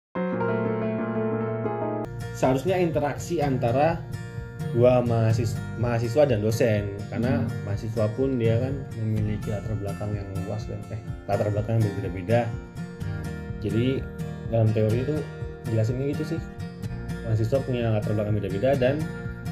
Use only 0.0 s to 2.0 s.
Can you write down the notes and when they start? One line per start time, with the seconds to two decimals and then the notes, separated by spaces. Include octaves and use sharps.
0.15 F#3 C5
0.32 A#2
0.40 A#4
0.48 A3
0.65 A#2 A4
0.82 A3
0.98 A#2
1.15 A3 A4
1.32 A#2
1.40 A4
1.48 A3
1.64 A#2 G#4
1.81 A3 D#4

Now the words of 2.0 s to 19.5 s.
seharusnya interaksi antara dua mahasiswa, mahasiswa dan dosen karena Hmm. mahasiswa pun dia kan memiliki latar belakang yang luas dan eh latar belakang yang berbeda-beda jadi dalam teori itu jelasinnya gitu sih mahasiswa punya latar belakang beda-beda dan